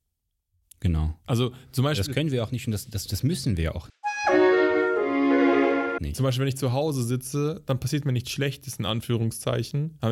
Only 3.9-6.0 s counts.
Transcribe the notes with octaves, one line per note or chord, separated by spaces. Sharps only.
G#5
D#4 F#4 C#5
A#4
A#4
C#4 F4 G#4
B4
A#4
G#4
A#4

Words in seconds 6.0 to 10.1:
nicht. zum Beispiel, wenn ich zu Hause sitze, dann passiert mir nichts Schlechtes in Anführungszeichen, aber